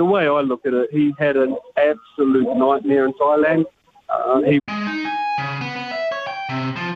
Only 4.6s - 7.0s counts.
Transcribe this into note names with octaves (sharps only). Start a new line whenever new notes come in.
G#3
D#4
G#5
C#3
B3
B3
E5
C#5
G5
C3
F3